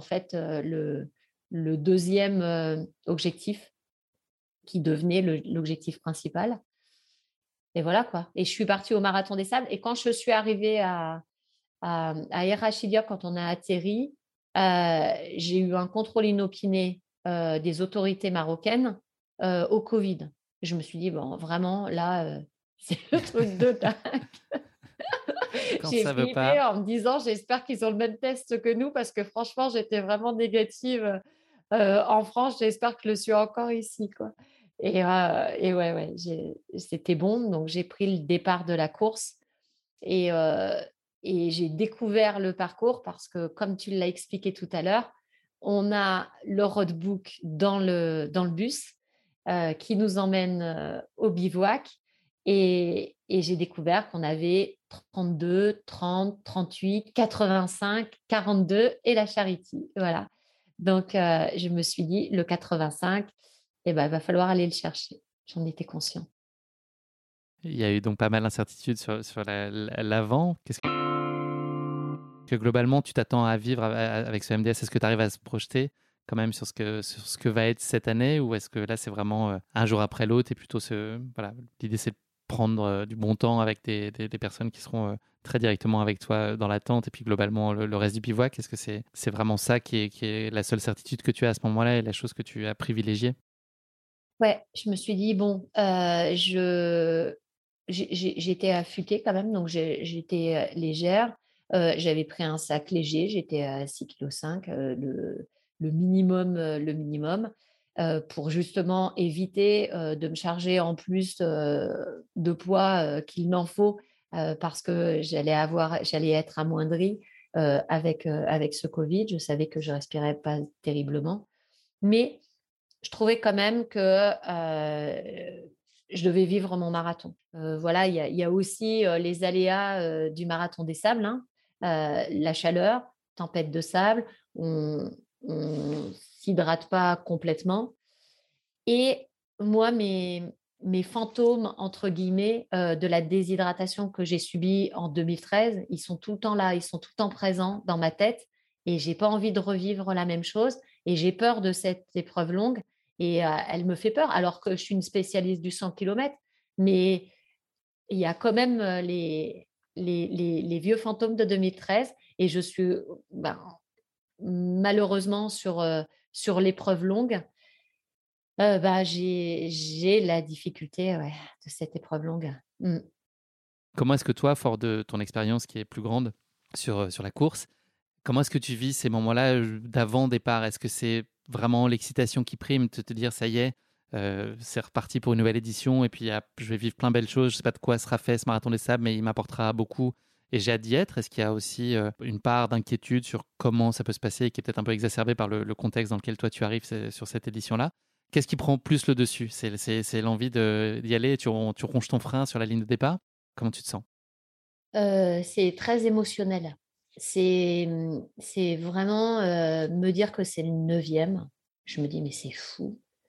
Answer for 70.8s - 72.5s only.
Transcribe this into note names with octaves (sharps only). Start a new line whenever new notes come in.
D3 C4 F4 E6